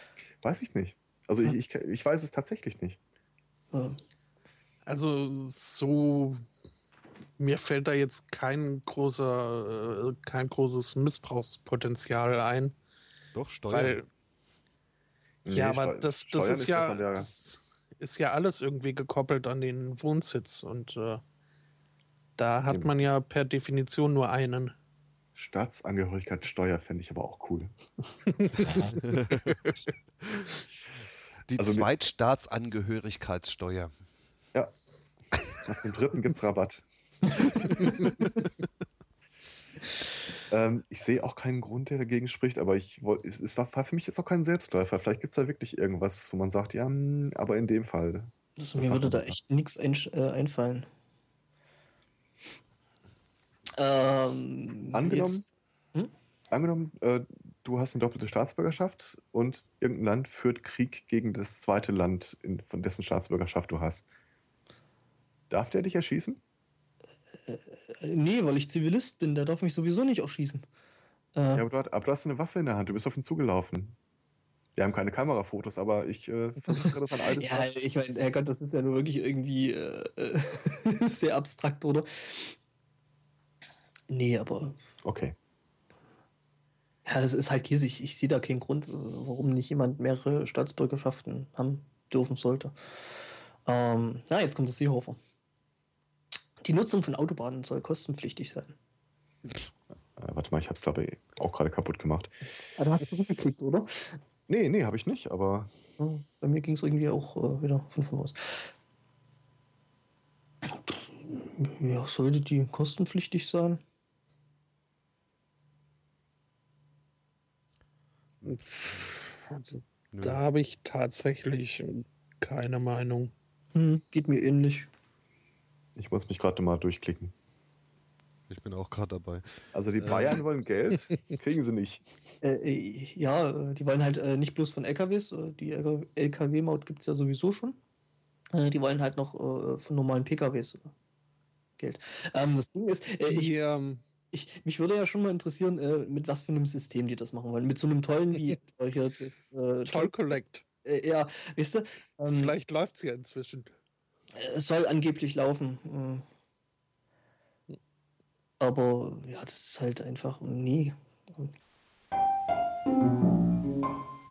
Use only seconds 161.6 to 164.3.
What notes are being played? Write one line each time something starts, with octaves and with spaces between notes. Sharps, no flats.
G5
F5
C4
B2
A#1
C#3
C6